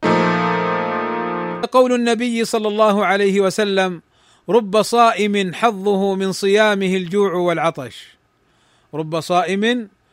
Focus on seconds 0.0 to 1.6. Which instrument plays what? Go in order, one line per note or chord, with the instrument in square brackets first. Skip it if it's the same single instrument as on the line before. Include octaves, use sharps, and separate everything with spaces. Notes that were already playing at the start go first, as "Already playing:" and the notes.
[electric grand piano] A#2 F3 A3 D#4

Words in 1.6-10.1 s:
قول النبي صلى الله عليه وسلم رب صائم حظه من صيامه الجوع والعطش. رب صائم